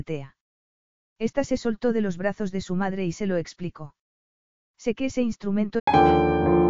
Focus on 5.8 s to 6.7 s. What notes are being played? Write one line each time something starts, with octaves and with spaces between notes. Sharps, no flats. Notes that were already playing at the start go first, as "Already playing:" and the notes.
G#5
D#2 D3 F3 G5
D#2 D3 F3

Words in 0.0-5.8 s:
Tea. Esta se soltó de los brazos de su madre y se lo explicó. Sé que ese instrumento